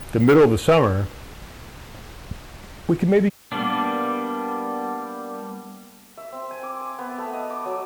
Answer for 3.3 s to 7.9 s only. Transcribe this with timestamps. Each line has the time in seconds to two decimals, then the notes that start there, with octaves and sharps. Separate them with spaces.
3.52 G3 A#3 B3 D4
6.17 E5
6.32 C4
6.51 G#5
6.63 D6
6.81 G#5
6.99 B3
7.18 A3
7.33 D#5
7.50 D6
7.65 F#3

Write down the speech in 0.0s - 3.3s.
the middle of the summer, we could maybe